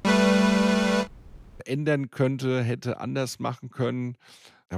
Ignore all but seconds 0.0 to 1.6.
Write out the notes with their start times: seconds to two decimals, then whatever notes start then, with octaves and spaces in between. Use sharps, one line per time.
0.05 G3 A3 B4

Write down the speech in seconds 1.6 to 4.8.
ändern könnte, hätte anders machen können. Da